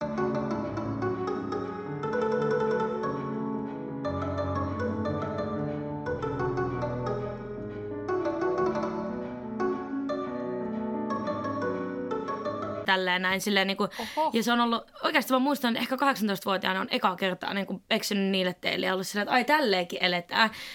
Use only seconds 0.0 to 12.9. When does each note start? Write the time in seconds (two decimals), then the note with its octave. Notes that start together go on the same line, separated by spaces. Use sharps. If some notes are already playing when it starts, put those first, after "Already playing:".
0.01 D2 D4
0.18 C#3 F#4
0.34 D2 D4
0.51 G#2 E4
0.68 A1
0.77 E4
0.85 C#4
1.02 F#3 F#4
1.18 F#4
1.27 G#4
1.36 G#2
1.52 F#3 G#4
1.69 G#4
1.86 D3
2.03 A3 A4
2.13 B4
2.19 A3 A4
2.32 B4
2.37 D3
2.42 A4
2.51 A3 B4
2.60 A4
2.70 F#3 B4
2.80 A4
2.87 F#3
3.03 C#3 C#5
3.20 A3
3.37 C#3
3.54 G#3
3.71 E3
3.88 C#3
4.05 F#2 D5
4.22 D4 E5
4.38 F#2 D5
4.55 G#2 C#5
4.72 A3
4.80 B4
4.89 G#2
5.05 D3 D5
5.22 G#3 E5
5.38 D2 D5
5.56 D3
5.73 D3
5.90 D3
6.06 E1 B4
6.23 C#3 A4
6.40 E1 F#4
6.56 F#3 F#4
6.73 B2
6.82 D4
6.90 B3
7.07 G#3 G#4
7.24 G#3
7.41 G#3
7.58 G#2
7.74 G#3
7.91 D4
8.08 E4 F#4
8.25 D4 E4
8.42 E3 F#4
8.58 D2 F#4
8.66 E4
8.75 F#3 D4
8.83 E4
8.92 F#3
9.09 B2
9.25 B2
9.43 A3
9.60 C#4 F#4
9.76 C#4
9.93 C#4
10.09 F#4 D5
10.27 B2
10.44 F#3
10.61 A3
10.77 B2
10.94 D4
11.10 G#2 C#5
11.27 G#2 D5
11.44 C#4 C#5
11.61 F#3 B4
11.78 B3
11.95 B3
12.11 G#3 A4
12.28 G#3 C#5
12.45 G#2 D5
12.62 G#3 E5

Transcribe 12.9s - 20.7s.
tälleen näin. Silleen, niin kuin, Oho. ja se on ollut, oikeasti mä muistan, että ehkä 18-vuotiaana on eka kertaa niin kuin eksynyt niille teille ja ollut silleen, että ai tälleenkin eletään.